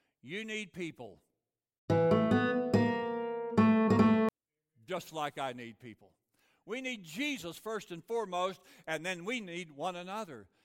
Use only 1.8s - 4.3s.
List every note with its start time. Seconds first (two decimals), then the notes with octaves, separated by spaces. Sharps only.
1.90 E3
2.11 A3
2.31 B3
2.74 A#3
3.57 A3
3.90 A#3
3.99 A3